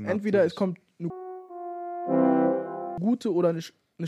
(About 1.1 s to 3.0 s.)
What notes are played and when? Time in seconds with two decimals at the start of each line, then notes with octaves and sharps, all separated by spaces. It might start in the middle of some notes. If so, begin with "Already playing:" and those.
Already playing: F#4
1.50 F4
2.08 E3 G3 C4
2.65 F4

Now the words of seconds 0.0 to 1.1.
Entweder es kommt eine